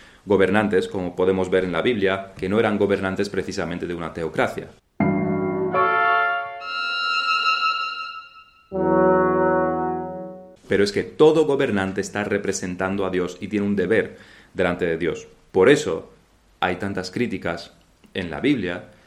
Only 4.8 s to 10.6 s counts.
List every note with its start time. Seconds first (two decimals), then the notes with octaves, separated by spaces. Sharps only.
5.00 A1 G2 F#4 C7
5.74 A4 C#5 F5 C#6 D7
6.65 E6 F6
8.74 E2 F#3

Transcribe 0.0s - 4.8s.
gobernantes, como podemos ver en la Biblia, que no eran gobernantes precisamente de una teocracia.